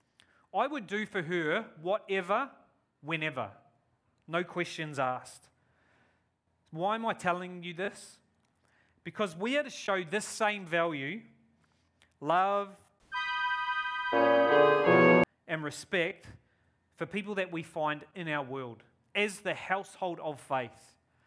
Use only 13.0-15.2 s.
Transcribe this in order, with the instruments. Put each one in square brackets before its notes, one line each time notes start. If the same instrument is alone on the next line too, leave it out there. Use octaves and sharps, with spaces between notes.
[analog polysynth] B5 D#6 G6
[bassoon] A#2 [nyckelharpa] C#4
[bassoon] D3 [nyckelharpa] G#4
[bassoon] E2 [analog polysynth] B2 F3 [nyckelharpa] C#5